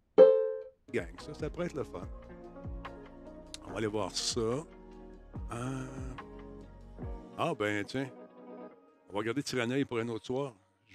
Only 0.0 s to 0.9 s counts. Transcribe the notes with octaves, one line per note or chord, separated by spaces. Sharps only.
A4 C5